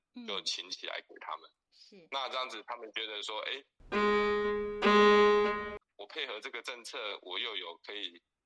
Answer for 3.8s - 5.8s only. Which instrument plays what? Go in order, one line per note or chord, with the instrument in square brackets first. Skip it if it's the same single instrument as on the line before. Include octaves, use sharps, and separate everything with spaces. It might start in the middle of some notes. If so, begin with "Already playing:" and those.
[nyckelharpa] G#3
G#3